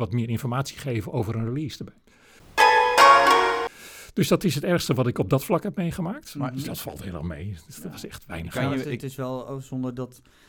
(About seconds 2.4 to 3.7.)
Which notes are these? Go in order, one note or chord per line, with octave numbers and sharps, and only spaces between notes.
G#4 A4 B4 G#5
C#3 F4 A#4 C#6
F#4 A#4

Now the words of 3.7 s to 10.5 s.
Dus dat is het ergste wat ik op dat vlak heb meegemaakt. Maar Mhm. dat valt heel erg mee. Dus dat was echt weinig. Kan je- het, ik- het is wel oh, zonder dat...